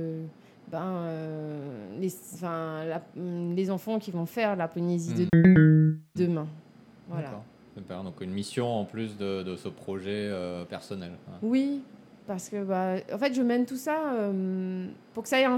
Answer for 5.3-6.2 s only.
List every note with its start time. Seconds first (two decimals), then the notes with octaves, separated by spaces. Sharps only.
5.33 E3
5.44 F#3
5.56 D#3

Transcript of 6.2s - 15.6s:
demain. Voilà. Donc une mission en plus de, de ce projet euh, personnel. Oui, parce que bah, en fait, je mène tout ça euh, pour que ça ait un